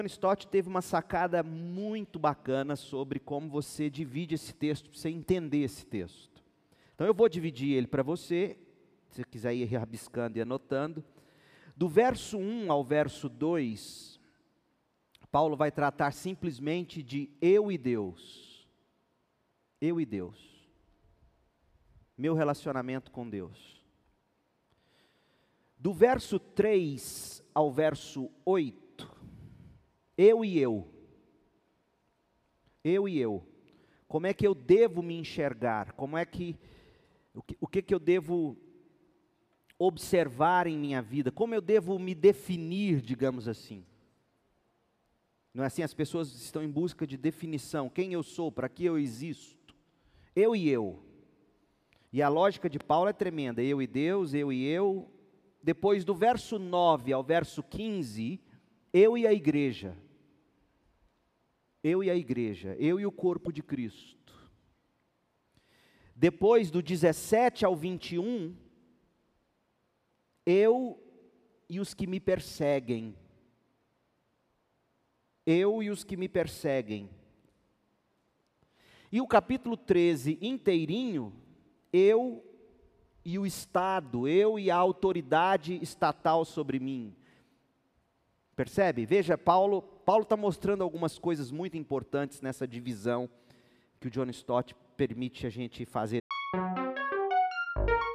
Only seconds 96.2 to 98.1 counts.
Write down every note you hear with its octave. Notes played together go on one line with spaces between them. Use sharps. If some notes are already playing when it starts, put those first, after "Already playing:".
C#6
F#3
C4
C#5
G4
F#5
F6
G#1
A#4
C#6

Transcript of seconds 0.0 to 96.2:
Stott teve uma sacada muito bacana sobre como você divide esse texto, para você entender esse texto. Então eu vou dividir ele para você, se você quiser ir rabiscando e anotando. Do verso 1 ao verso 2, Paulo vai tratar simplesmente de eu e Deus. Eu e Deus. Meu relacionamento com Deus. Do verso 3 ao verso 8, eu e eu. Eu e eu. Como é que eu devo me enxergar? Como é que o que, o que, que eu devo observar em minha vida? Como eu devo me definir, digamos assim? Não é assim? As pessoas estão em busca de definição. Quem eu sou? Para que eu existo? Eu e eu. E a lógica de Paulo é tremenda. Eu e Deus, eu e eu. Depois do verso 9 ao verso 15, eu e a igreja. Eu e a igreja. Eu e o corpo de Cristo. Depois do 17 ao 21, eu e os que me perseguem. Eu e os que me perseguem. E o capítulo 13 inteirinho, eu e o Estado, eu e a autoridade estatal sobre mim. Percebe? Veja, Paulo Paulo está mostrando algumas coisas muito importantes nessa divisão que o John Stott permite a gente fazer